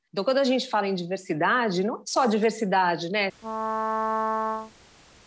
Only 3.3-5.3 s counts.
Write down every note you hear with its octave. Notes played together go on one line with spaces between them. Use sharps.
A3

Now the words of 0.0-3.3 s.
Então, quando a gente fala em diversidade, não é só diversidade, né?